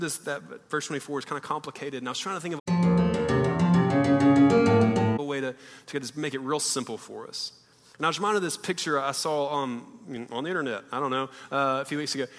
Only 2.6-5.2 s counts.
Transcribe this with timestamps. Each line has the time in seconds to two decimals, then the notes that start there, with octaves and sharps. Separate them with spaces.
2.67 F3
2.83 D#2
2.97 A3
3.14 D#2
3.29 C3
3.44 E2
3.59 F3
3.74 C3
3.90 C#3
4.04 C#3
4.20 C#3
4.36 C#3
4.50 A#3
4.66 A2
4.81 A2
4.96 A2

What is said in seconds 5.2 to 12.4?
a way to, to just make it real simple for us. And I was reminded of this picture I saw um, on the internet, I don't know, uh, a few weeks ago.